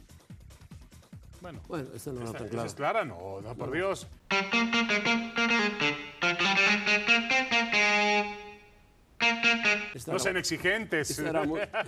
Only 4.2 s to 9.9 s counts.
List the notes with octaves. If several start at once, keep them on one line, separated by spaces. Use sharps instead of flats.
G3
A#3
A#3
G#3
A#3
A#3
A#3
G#3
D3
F3
F3
G3
G3
G#3
G#3
A#3
C4
A#3
G#3
A#3
A#3
G#3